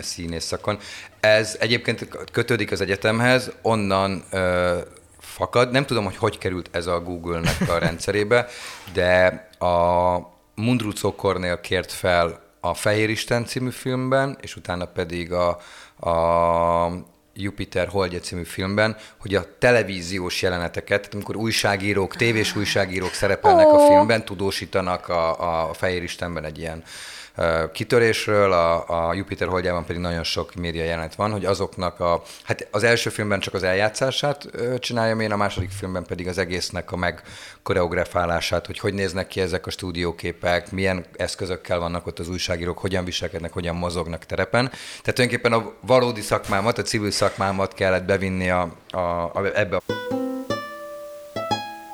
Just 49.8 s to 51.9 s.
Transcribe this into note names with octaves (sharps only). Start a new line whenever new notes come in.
B4
C4
D5
E5
G#5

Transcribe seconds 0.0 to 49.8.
színész szakon. Ez egyébként kötődik az egyetemhez, onnan ö, fakad. Nem tudom, hogy hogy került ez a Google-nek a rendszerébe, de a Mundrucó Kornél kért fel a Fehér Isten című filmben, és utána pedig a, a Jupiter Holdja című filmben, hogy a televíziós jeleneteket, amikor újságírók, tévés újságírók szerepelnek oh. a filmben, tudósítanak a, a Fehér Istenben egy ilyen kitörésről, a, a Jupiter holdjában pedig nagyon sok média jelenet van, hogy azoknak a, hát az első filmben csak az eljátszását csináljam én, a második filmben pedig az egésznek a megkoreografálását, hogy hogy néznek ki ezek a stúdióképek, milyen eszközökkel vannak ott az újságírók, hogyan viselkednek, hogyan mozognak terepen. Tehát tulajdonképpen a valódi szakmámat, a civil szakmámat kellett bevinni a, a, a, ebbe a